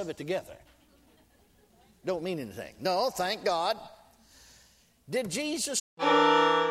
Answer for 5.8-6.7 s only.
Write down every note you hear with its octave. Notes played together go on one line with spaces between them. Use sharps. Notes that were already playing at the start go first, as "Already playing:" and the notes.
E3 D4 A#4